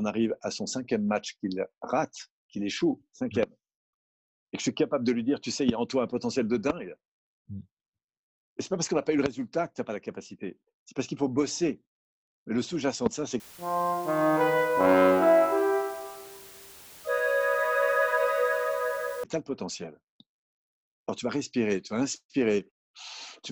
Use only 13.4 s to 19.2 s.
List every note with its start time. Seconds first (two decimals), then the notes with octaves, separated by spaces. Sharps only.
13.61 F3
14.07 D#3
14.38 B4
14.78 F#2
15.20 E4
15.51 G4
17.05 B4 C#5 D#5 D#6